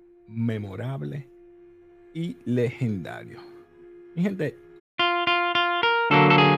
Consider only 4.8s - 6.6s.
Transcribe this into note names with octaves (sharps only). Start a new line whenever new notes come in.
F4
F4
F4
A#4
D3 F#3 A#3 A4
A4
G#4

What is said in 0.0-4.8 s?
Memorable y legendario. Mi gente,